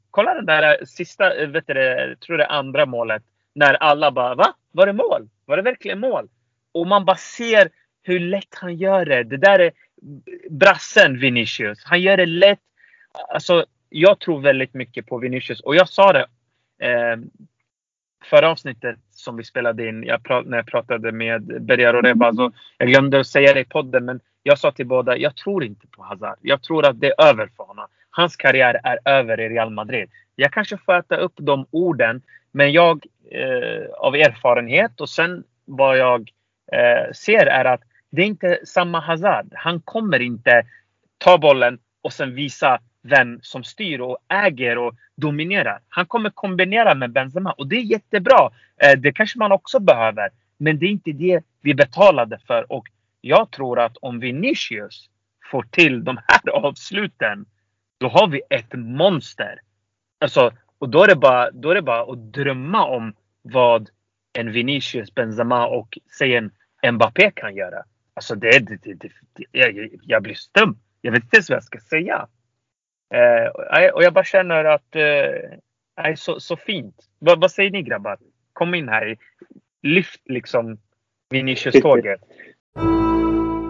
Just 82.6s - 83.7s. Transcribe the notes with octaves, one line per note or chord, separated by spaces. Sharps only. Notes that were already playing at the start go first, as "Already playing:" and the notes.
A1 E4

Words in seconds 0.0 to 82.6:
Kolla den där eh, sista, eh, vet du, jag tror det andra målet. När alla bara va? Var det mål? Var det verkligen mål? Och man bara ser hur lätt han gör det. Det där är brassen Vinicius. Han gör det lätt. Alltså, jag tror väldigt mycket på Vinicius och jag sa det eh, förra avsnittet som vi spelade in, jag när jag pratade med Berger och Reba. Jag glömde att säga det i podden, men jag sa till båda, jag tror inte på Hazard. Jag tror att det är över för honom. Hans karriär är över i Real Madrid. Jag kanske får äta upp de orden, men jag eh, av erfarenhet och sen vad jag eh, ser är att det är inte samma Hazard. Han kommer inte ta bollen och sen visa vem som styr och äger och dominerar. Han kommer kombinera med Benzema och det är jättebra. Eh, det kanske man också behöver. Men det är inte det vi betalade för och jag tror att om Vinicius får till de här avsluten, då har vi ett monster. Alltså, och då är, det bara, då är det bara att drömma om vad en Vinicius, Benzema och säg en Mbappé kan göra. Alltså det, det, det, det jag, jag blir stum. Jag vet inte ens vad jag ska säga. Eh, och jag bara känner att eh, är så, så fint. Va, vad säger ni grabbar? Kom in här. Lyft liksom Vinicius-tåget.